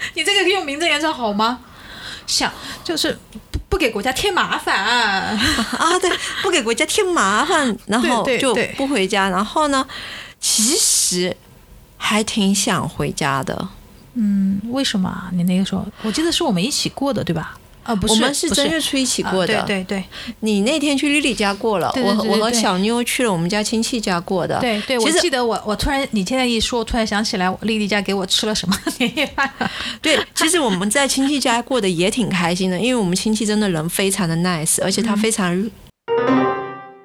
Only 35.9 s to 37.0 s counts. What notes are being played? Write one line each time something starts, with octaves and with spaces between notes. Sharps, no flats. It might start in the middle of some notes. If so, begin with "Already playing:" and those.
A#4
B3
C4
G4